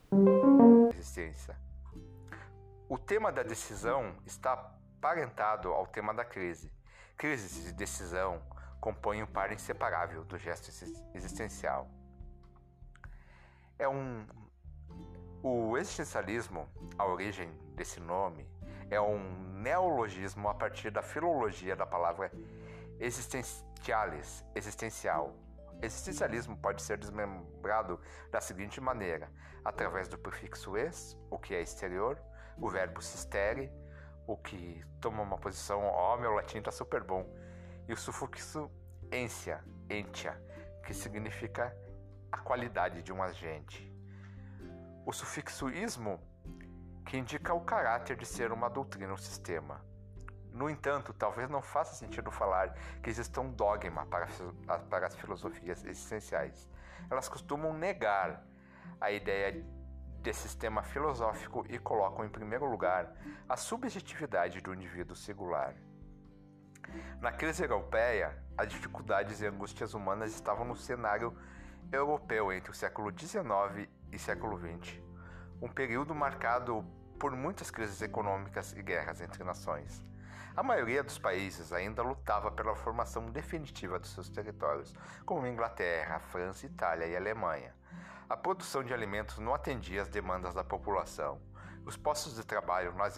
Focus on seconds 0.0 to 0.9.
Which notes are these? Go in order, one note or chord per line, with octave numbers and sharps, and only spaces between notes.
G3
C5
C#4
A#3